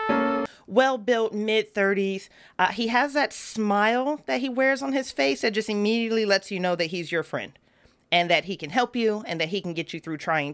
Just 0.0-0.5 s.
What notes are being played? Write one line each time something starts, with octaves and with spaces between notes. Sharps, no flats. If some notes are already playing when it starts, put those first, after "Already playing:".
Already playing: A4
A#3 C#4